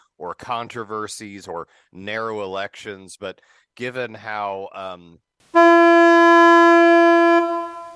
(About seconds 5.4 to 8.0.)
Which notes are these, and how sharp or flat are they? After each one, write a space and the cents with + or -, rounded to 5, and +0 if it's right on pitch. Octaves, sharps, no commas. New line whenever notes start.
E4 +45